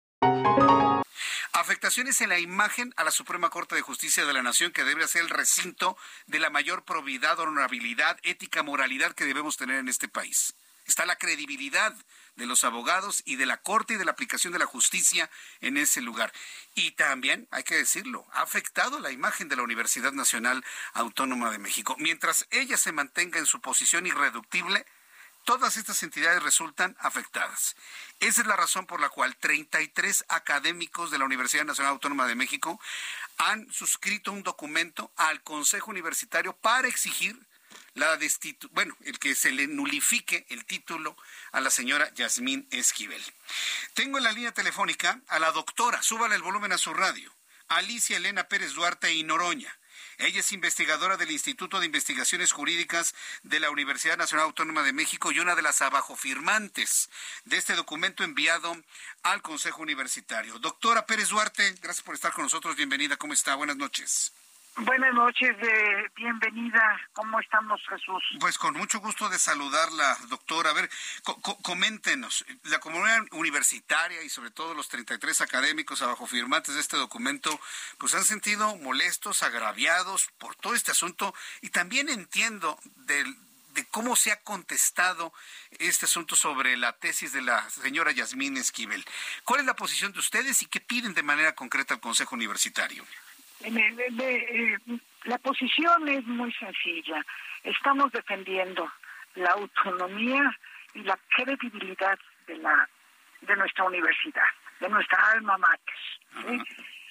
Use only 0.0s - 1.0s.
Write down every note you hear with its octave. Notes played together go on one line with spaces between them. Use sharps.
C3 F#5 A#5
G#5 C6
C#4 D#6
A#5 C#6
G#5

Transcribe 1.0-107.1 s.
afectaciones en la imagen a la Suprema Corte de Justicia de la Nación, que debe ser el recinto de la mayor probidad, honorabilidad, ética, moralidad que debemos tener en este país. Está la credibilidad de los abogados y de la Corte y de la aplicación de la justicia en ese lugar. Y también, hay que decirlo, ha afectado la imagen de la Universidad Nacional Autónoma de México. Mientras ella se mantenga en su posición irreductible, Todas estas entidades resultan afectadas. Esa es la razón por la cual 33 académicos de la Universidad Nacional Autónoma de México han suscrito un documento al Consejo Universitario para exigir la destitu bueno, el que se le nulifique el título a la señora Yasmín Esquivel. Tengo en la línea telefónica a la doctora, súbale el volumen a su radio, Alicia Elena Pérez Duarte y Noroña. Ella es investigadora del Instituto de Investigaciones Jurídicas de la Universidad Nacional Autónoma de México y una de las abajofirmantes de este documento enviado al Consejo Universitario. Doctora Pérez Duarte, gracias por estar con nosotros. Bienvenida. ¿Cómo está? Buenas noches. Buenas noches, de bienvenida. ¿Cómo estamos, Jesús? Pues con mucho gusto de saludarla, doctora. A ver, coméntenos, la comunidad universitaria y sobre todo los 33 académicos abajo firmantes de este documento, pues han sentido molestos, agraviados por todo este asunto y también entiendo de cómo se ha contestado este asunto sobre la tesis de la señora Yasmín Esquivel. ¿Cuál es la posición de ustedes y qué piden de manera concreta al Consejo Universitario? Eh, la posición es muy sencilla. Estamos defendiendo la autonomía y la credibilidad de la de nuestra universidad, de nuestra alma mater.